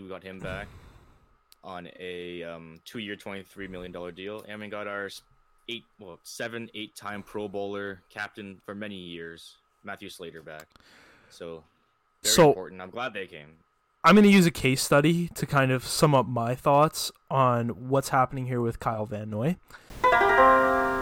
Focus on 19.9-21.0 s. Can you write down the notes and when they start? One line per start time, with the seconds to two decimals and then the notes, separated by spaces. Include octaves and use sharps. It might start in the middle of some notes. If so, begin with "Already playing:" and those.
20.04 B4
20.12 A#3
20.21 G4
20.29 A#4
20.38 C4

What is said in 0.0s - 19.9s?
We got him back on a um, two-year, twenty-three million dollar deal, and we got our eight, well, seven, eight-time Pro Bowler captain for many years, Matthew Slater, back. So very So- important. I'm glad they came. I'm going to use a case study to kind of sum up my thoughts on what's happening here with Kyle Van Noy.